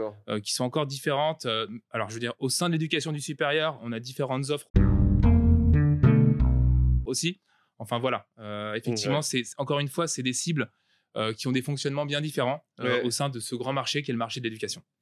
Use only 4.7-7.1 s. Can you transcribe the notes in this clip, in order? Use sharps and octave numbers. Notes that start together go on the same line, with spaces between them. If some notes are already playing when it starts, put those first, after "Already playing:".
D#1 B1 G2
F1 E2 A#3
D3
B2 D3 G#3 A3
B1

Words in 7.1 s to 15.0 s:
aussi. Enfin, voilà. Euh, effectivement, c'est encore une fois, c'est des cibles qui ont des fonctionnements bien différents au sein de ce grand marché qui est le marché de l'éducation.